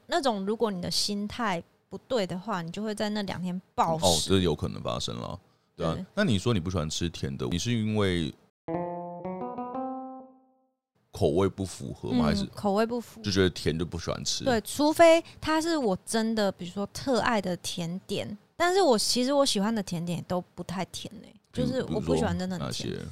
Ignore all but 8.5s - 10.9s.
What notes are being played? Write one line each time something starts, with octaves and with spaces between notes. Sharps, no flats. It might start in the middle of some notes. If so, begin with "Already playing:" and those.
E3
F3
F#3
B3
B3
C4